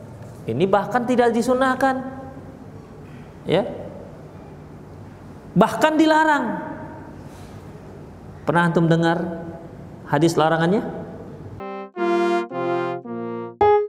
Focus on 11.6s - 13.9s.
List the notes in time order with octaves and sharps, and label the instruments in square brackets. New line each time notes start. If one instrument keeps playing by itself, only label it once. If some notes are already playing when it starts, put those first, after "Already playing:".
Already playing: [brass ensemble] G3 C4
G3 A#3 F4
C3 F3 C4 F4
A#2 F3 A#3
[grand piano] G#4